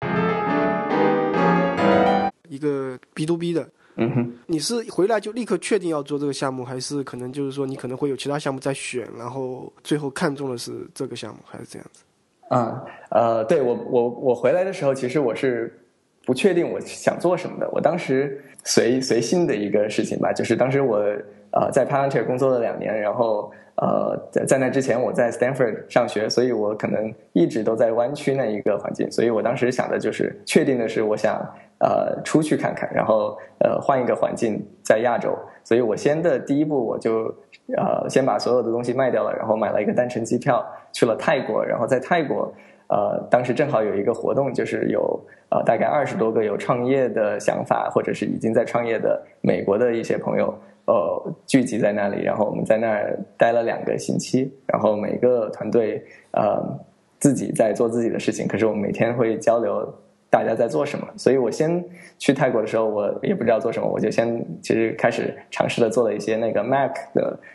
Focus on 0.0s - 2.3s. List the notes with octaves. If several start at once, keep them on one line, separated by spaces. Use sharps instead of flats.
C3 F3 G#3 G#4
A4
G#4
D3 F#3 A3 D4
D#3 G#3 B3 D#4 G4
F3 A#3 C#4 G#4
C#5
A2 E3 G3 B3 D#4 F5
F#5
G5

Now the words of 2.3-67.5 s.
一个 B to B 的。嗯哼，你是回来就立刻确定要做这个项目，还是可能就是说你可能会有其他项目在选，然后最后看中的是这个项目，还是这样子？啊，呃，对我我我回来的时候，其实我是不确定我想做什么的。我当时随随性的一个事情吧，就是当时我 呃在 Palantir 工作了两年，然后。呃，在在那之前，我在 Stanford 上学，所以我可能一直都在湾区那一个环境。所以我当时想的就是，确定的是，我想呃出去看看，然后呃换一个环境，在亚洲。所以我先的第一步，我就呃先把所有的东西卖掉了，然后买了一个单程机票去了泰国。然后在泰国，呃，当时正好有一个活动，就是有呃大概二十多个有创业的想法，或者是已经在创业的美国的一些朋友。呃，聚集在那里，然后我们在那儿待了两个星期，然后每个团队呃自己在做自己的事情，可是我们每天会交流大家在做什么。所以我先 去泰国的时候，我也不知道做什么，我就先其实开始尝试的做了一些那个 Mac 的